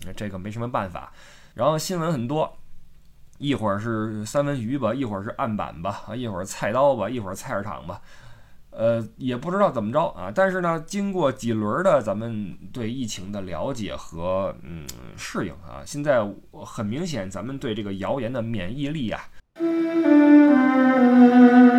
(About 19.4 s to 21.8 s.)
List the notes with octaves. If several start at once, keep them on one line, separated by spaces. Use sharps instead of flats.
E4
D4
C4
B3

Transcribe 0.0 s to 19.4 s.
这个没什么办法。然后新闻很多，一会儿是三文鱼吧，一会儿是案板吧，一会儿菜刀吧，一会儿菜市场吧，呃，也不知道怎么着啊。但是呢，经过几轮的咱们对疫情的了解和嗯适应啊，现在很明显，咱们对这个谣言的免疫力啊